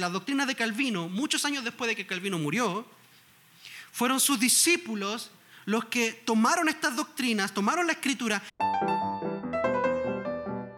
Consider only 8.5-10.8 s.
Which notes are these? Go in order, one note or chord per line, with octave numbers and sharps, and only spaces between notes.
G2 A5
G5
E3 G3
A5
G2
E3 G3
E2
E5
B2 G3 C5
B4
E2 C5
B2 G3
E2 D5
B2 G3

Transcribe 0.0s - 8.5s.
la doctrina de Calvino, muchos años después de que Calvino murió, fueron sus discípulos los que tomaron estas doctrinas, tomaron la escritura